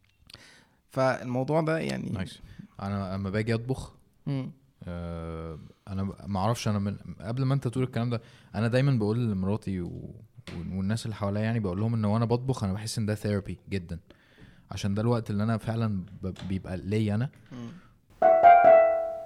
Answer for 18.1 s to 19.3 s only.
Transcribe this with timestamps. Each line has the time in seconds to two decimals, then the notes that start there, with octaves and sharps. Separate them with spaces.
18.22 E5 F#5
18.43 F5 G5
18.64 E5 F#5